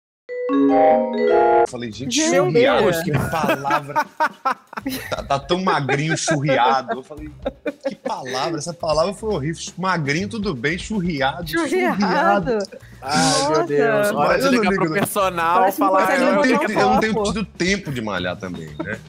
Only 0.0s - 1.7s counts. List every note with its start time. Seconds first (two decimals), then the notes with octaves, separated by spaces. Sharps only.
0.29 B4
0.49 C#4 G#4
0.69 B4 C5 D#5 G5
0.90 A#3
1.13 G#4 B4
1.27 F4 A#4 E5 F5 G#5